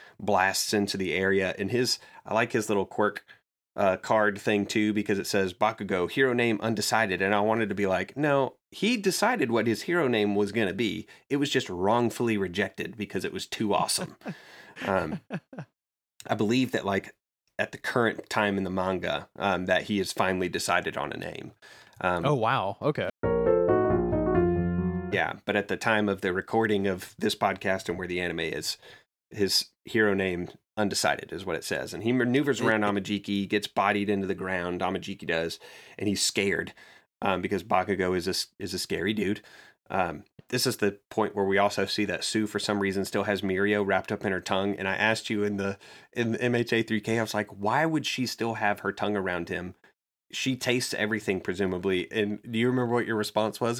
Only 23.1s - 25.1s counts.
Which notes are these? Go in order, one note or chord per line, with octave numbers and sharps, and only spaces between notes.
A#1 A#4 C#5
F3 A4 C5
A2 D#4 F#4
D#4
A#1 F4
A#1 D#4
F#4
F2 F4
F2
F#3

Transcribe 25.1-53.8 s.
yeah, but at the time of the recording of this podcast and where the anime is, his hero name undecided is what it says, and he maneuvers around Amajiki, gets bodied into the ground. Amajiki does, and he's scared um, because Bakugo is a is a scary dude. Um, this is the point where we also see that Tsu, for some reason, still has Mirio wrapped up in her tongue. And I asked you in the in the MHA 3K, I was like, why would she still have her tongue around him? She tastes everything, presumably. And do you remember what your response was?